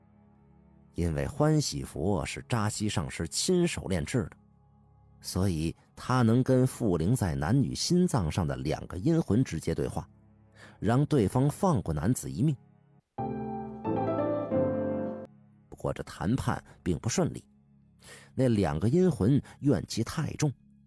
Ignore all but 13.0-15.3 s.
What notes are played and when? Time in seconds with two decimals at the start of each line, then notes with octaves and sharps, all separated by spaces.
13.18 D2 C3 A3 G4 G5
13.85 A1 G2 E3 C4 A4 A5
13.96 G4 G5
14.07 E4 E5
14.18 D4 D5
14.51 G1 G2 D3 A3 C4 C5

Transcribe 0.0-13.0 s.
因为欢喜佛是扎西上师亲手炼制的，所以他能跟附灵在男女心脏上的两个阴魂直接对话，让对方放过男子一命。